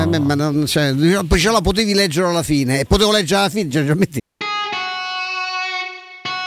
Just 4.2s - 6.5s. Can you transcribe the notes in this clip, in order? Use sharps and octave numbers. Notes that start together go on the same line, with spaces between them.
G#4
F#4
F#4